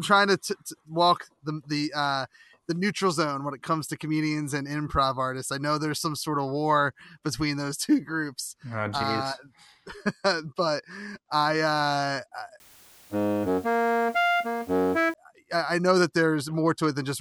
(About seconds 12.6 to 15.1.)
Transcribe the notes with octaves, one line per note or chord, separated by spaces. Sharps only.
G#2
F#2
A#3
F5
A#3
F#2
E4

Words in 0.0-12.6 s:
trying to, t- to, walk the the uh, the neutral zone when it comes to comedians and improv artists. I know there's some sort of war between those two groups. Oh, uh, but I, uh,